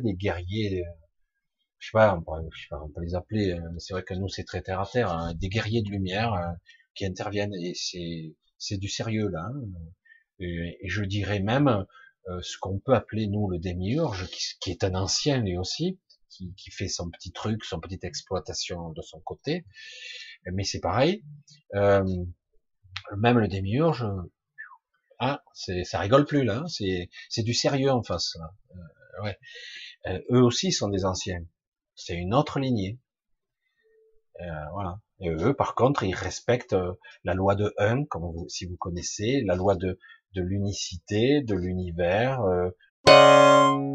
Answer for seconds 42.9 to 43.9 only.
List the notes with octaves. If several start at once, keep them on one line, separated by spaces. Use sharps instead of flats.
C#3 C#4 D5 D#5 F#5 C6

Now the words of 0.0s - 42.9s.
des guerriers. Euh, je sais pas, on je sais pas, on peut les appeler. Euh, c'est vrai que nous, c'est très terre à terre. Hein, des guerriers de lumière qui interviennent et c'est c'est du sérieux là. Hein. Et, je dirais même euh, ce qu'on peut appeler nous le démiurge, qui, qui, est un ancien lui aussi, qui, qui, fait son petit truc, son petite exploitation de son côté. Mais c'est pareil. Euh, même le démiurge, ah, c'est ça rigole plus là. Hein. C'est c'est du sérieux en face. Là. Euh, ouais. Euh, eux aussi sont des anciens. C'est une autre lignée. Euh, voilà. Et eux, par contre, ils respectent euh, la loi de 1, comme vous, si vous connaissez, la loi de, de l'unicité, de l'univers, euh,